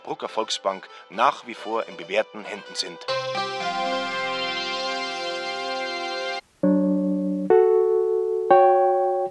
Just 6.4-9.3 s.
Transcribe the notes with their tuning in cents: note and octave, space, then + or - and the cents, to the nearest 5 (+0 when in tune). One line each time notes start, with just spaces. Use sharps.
F#3 +20 D4 +0 C#5 -25
F#4 +0 A4 +0
F#4 -25 C#5 +0 G5 +0